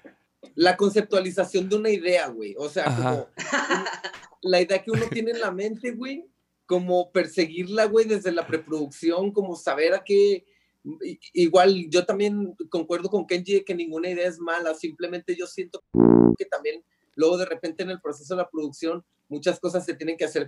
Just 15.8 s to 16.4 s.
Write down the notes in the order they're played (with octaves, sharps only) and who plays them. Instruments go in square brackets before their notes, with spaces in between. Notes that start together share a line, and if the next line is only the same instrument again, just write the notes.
[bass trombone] A#1